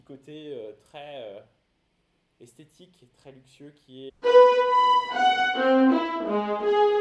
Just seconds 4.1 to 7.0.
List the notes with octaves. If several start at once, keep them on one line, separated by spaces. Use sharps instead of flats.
B4
B5
F#5
C4
E4
G#3
G#4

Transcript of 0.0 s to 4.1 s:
côté euh, très esthétique, très luxueux qui